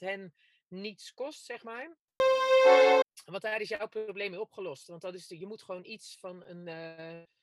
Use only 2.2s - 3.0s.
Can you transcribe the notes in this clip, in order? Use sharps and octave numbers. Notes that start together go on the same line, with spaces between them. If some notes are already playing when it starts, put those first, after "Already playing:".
Already playing: C5
C#4 F#4 A4